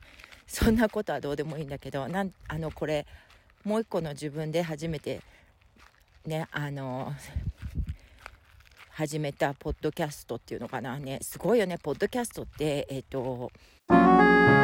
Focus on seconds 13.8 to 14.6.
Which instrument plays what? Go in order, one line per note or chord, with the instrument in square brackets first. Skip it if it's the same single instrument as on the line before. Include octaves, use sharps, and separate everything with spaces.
[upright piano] A#1 A#2 F#3 C#4 [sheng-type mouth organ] F4
[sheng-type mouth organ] F#4
G#4
[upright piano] C#3 G#3 C#4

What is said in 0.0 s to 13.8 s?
そんなことはどうでもいいんだけどなんあのこれもう一個の自分で初めてね、あの、始めたポッドキャストっていうのかなね、すごいよね、ポッドキャストって、えっ、と、